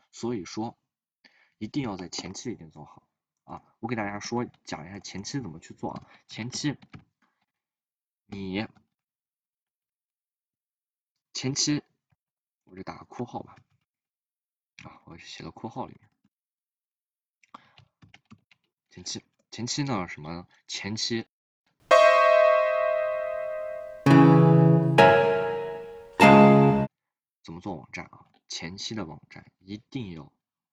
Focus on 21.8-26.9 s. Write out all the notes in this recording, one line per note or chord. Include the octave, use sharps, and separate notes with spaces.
C5 D#5 E5 C#6
C#3 E3
A#4 C#5 E5 G#5
C#2 G#3 F5 A5 A#5